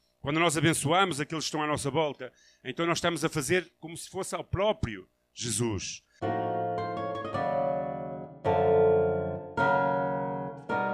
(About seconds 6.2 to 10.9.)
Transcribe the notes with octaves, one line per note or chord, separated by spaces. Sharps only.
A2 F3 A#3 D#4 F#4
C5
C#5
C#5
D#5
D#2 C#3 F#3 D5
F#2 D3 F3 A4
D#2 C#3 F#3 A#4
B2 G3 B3 D#4 A#4